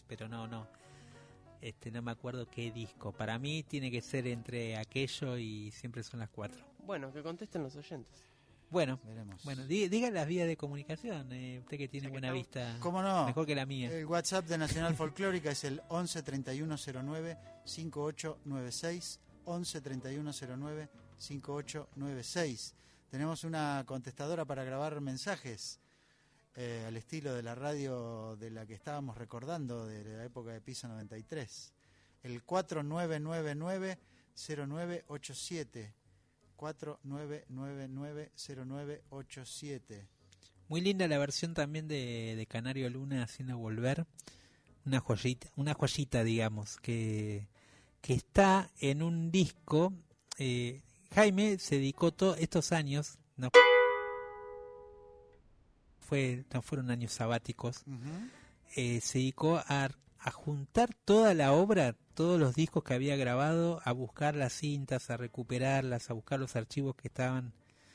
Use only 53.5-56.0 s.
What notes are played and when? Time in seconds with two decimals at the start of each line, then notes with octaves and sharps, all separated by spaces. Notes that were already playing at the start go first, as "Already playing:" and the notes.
53.54 G#4 B4 D6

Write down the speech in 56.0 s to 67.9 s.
fue, no fueron años sabáticos. Eh, se dedicó a, a juntar toda la obra, todos los discos que había grabado, a buscar las cintas, a recuperarlas, a buscar los archivos que estaban